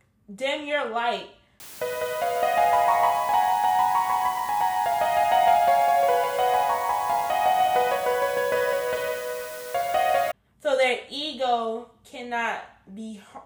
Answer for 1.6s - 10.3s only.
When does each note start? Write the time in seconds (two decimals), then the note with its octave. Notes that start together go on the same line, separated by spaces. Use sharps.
1.81 B4 D#5
2.01 B4 D#5
2.22 C#5 F5
2.42 D#5 F#5
2.58 F5 G#5
2.73 G#5 B5
2.88 A#5 C#6
3.03 G#5 B5
3.29 G#5
3.33 F#5 A#5
3.64 F#5 A#5
3.79 G#5 B5
3.95 A#5 C#6
4.10 G#5 B5
4.25 B5
4.37 A#5
4.49 G#5
4.61 F#5 A#5
4.86 F5 G#5
5.01 D#5 F#5
5.17 F5 G#5
5.32 F#5 A#5
5.47 F5 G#5
5.67 C#5 F5
5.88 C#5
6.03 C#5
6.08 B4
6.24 C#5 F5
6.38 D#5 F#5
6.54 G#5 B5
6.69 A#5 C#6
6.89 G#5 B5
7.10 F5 G#5
7.30 D#5 F#5
7.46 D#5 F#5
7.60 D#5 F#5
7.75 B4 D#5
7.91 C#5
8.06 B4
8.22 C#5
8.37 C#5
8.52 B4 D#5
8.73 C#5
8.93 B4 D#5
9.74 C#5 F5
9.94 D#5 F#5
10.14 C#5 F5